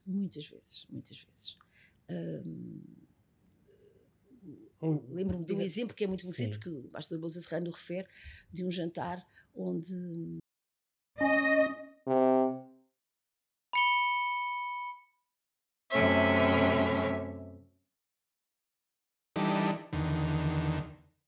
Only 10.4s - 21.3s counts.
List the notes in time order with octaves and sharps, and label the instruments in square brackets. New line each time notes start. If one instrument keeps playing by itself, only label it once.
[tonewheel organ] C#4 [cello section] D#5
[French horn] C3
[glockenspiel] B5 C#7 G7
[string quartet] F#2 C3 A3 C#4 E5
[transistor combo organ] E3 G3 D4 D#4 A4
E2 D3 D#3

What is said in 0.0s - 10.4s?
Muitas vezes, muitas vezes. Um, um, Lembro-me de um exemplo que é muito conhecido, porque o pastor Bolsa Serrano refere de um jantar onde